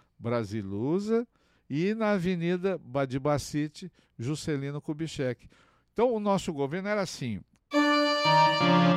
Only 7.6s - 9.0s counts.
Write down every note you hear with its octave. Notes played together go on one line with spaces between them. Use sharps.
D4 D5
D#3 A#5
C#3 F3 D4